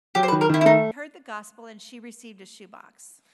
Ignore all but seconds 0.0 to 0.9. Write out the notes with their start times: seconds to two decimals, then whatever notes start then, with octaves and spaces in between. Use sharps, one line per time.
0.15 F#3 G4
0.23 C5
0.28 B4
0.32 D#3
0.41 A#4
0.49 D#3 E4
0.61 E4
0.65 A3 D#4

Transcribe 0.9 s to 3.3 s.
heard the gospel and she received a shoebox.